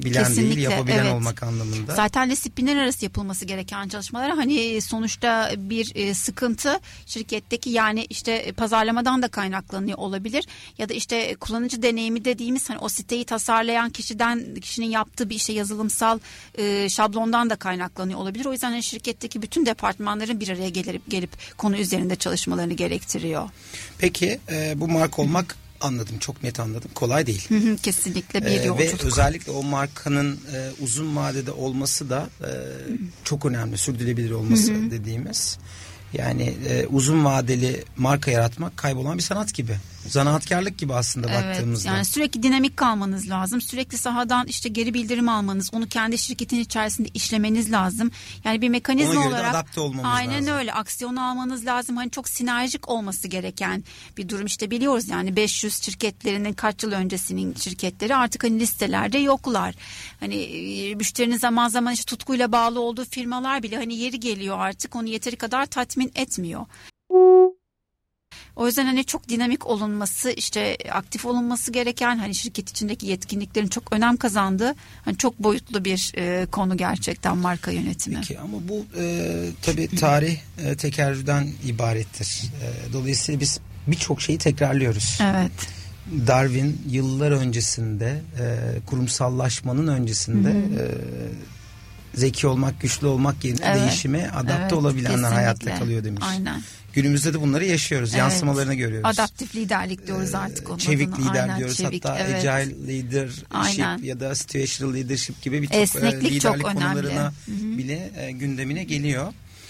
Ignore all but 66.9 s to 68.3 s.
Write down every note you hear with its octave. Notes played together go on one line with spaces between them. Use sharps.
F#4